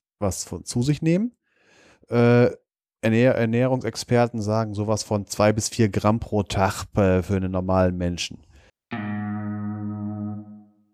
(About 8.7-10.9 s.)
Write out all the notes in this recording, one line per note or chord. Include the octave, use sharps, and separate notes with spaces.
A#2
G#2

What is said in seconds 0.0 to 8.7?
was von, zu sich nehmen. Äh, Ernähr Ernährungsexperten sagen sowas von zwei bis vier Gramm pro Tag für einen normalen Menschen.